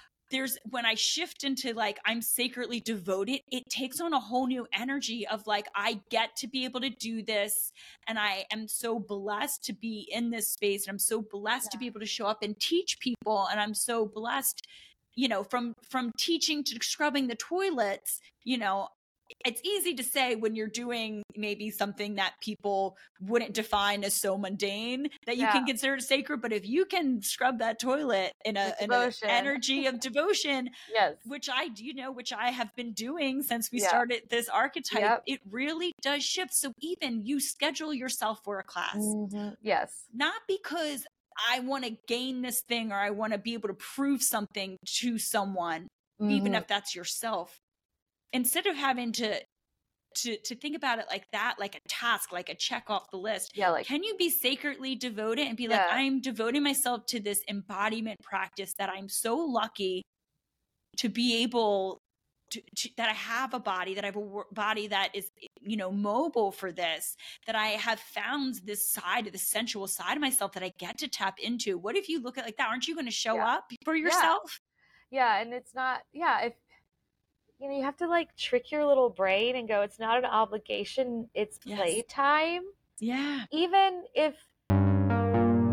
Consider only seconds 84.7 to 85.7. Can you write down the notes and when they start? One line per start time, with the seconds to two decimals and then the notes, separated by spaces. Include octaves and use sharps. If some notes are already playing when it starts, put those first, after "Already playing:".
Already playing: G2 C#4
84.87 G2
85.10 A#3
85.34 A#2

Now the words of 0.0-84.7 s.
there's when I shift into like, I'm sacredly devoted, it takes on a whole new energy of like, I get to be able to do this. And I am so blessed to be in this space. And I'm so blessed to be able to show up and teach people. And I'm so blessed you know from from teaching to scrubbing the toilets you know it's easy to say when you're doing maybe something that people wouldn't define as so mundane that you can Yeah. consider sacred but if you can scrub that toilet in a in an energy of devotion Yes. which I do you know which I have been doing since we Yeah. started this archetype Yep. it really does shift so even you schedule yourself for a class Mhm. Yes. not because I want to gain this thing or I want to be able to prove something to someone, even Mhm. if that's yourself. Instead of having to to to think about it like that, like a task, like a check off the list. yeah, like Can you be sacredly devoted and be like, I'm devoting myself to this embodiment practice that I'm so lucky to be able to, to that I have a body, that I have a body that is, you know, mobile for this, that I have found this side, of the sensual side of myself that I get to tap into. What if you look at it like that? Aren't you going to show Yeah. up for yourself? yeah, and it's not yeah, if you know, you have to like trick your little brain and go, it's not an obligation, it's Yes. playtime. Yeah. even if